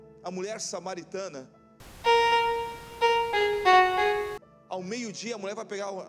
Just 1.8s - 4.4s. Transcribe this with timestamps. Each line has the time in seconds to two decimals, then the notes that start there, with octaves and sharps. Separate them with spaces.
2.05 A#4
3.01 A#4
3.33 G#4
3.66 F#4
3.98 G#4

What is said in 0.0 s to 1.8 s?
a mulher samaritana,